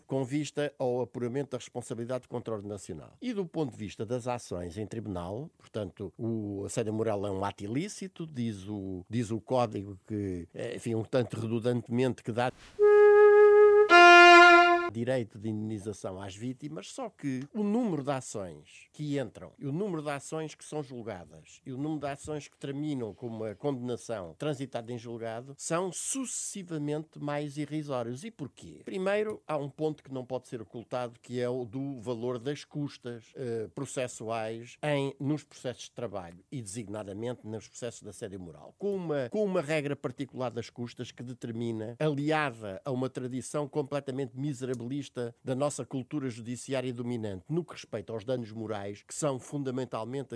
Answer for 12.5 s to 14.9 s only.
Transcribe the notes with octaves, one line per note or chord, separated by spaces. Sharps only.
G#4
F4 F6